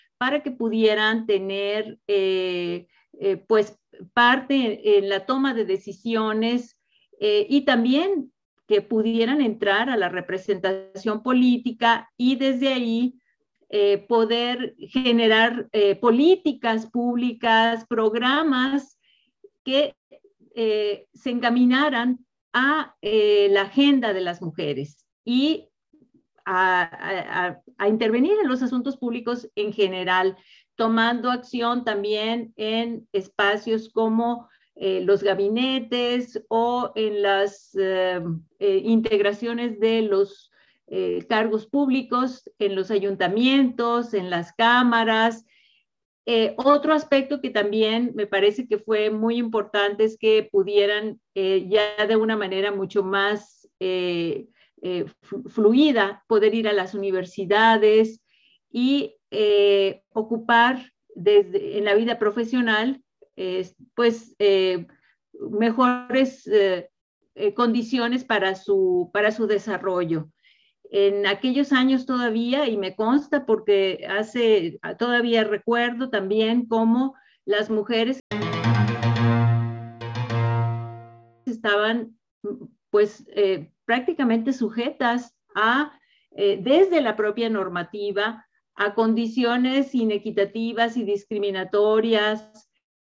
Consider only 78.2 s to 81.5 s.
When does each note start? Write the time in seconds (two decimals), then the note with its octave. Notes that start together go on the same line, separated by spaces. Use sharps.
78.31 G#3
78.42 E3
78.53 E3
78.64 A#2
78.75 G#2
78.88 A#2
79.03 A#2
79.16 A#2
80.01 A#2
80.15 B2
80.30 A#2